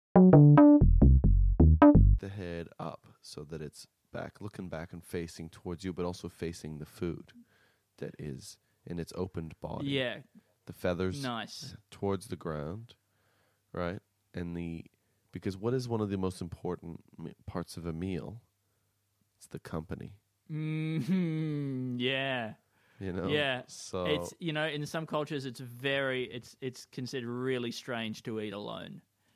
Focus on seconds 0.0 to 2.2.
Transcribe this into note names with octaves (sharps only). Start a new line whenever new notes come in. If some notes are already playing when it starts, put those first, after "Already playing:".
F#3
D3
D4
E1
C2
F#1
D#2
D4
G1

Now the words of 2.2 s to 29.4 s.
the head up so that it's back, looking back and facing towards you, but also facing the food that is in its opened body. Yeah. The feathers Nice. towards the ground, right? And the because what is one of the most important parts of a meal? It's the company. Mm-hmm. Yeah. You know. Yeah. So It's you know, in some cultures it's very it's it's considered really strange to eat alone.